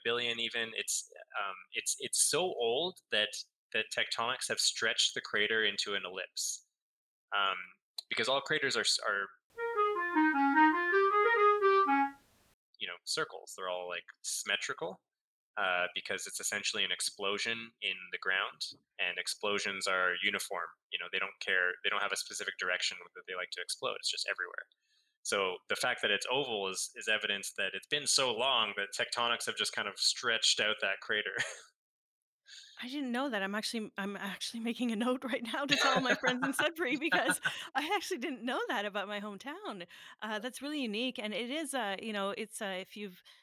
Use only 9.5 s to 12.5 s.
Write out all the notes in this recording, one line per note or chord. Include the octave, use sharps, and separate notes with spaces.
A#4
G#4
F4
D#4
C#4
D#4
F4
G4
G#4
A#4
G#4
G4
C#4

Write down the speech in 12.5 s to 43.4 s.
you know circles. They're all like symmetrical. Uh, because it's essentially an explosion in the ground, and explosions are uniform. You know, they don't care. They don't have a specific direction that they like to explode. It's just everywhere. So the fact that it's oval is is evidence that it's been so long that tectonics have just kind of stretched out that crater. I didn't know that. I'm actually I'm actually making a note right now to tell my friends in Sudbury because I actually didn't know that about my hometown. Uh, that's really unique, and it is, uh, you know, it's uh, if you've